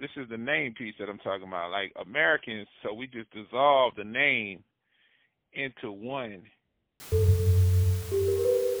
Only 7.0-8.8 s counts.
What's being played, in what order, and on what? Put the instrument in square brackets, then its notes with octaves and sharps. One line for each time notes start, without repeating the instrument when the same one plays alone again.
[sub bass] F#2 [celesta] A4
[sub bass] G2
F#2
[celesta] G4
A#4
B4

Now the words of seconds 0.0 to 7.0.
this is the name piece that I'm talking about. Like Americans, so we just dissolve the name into one,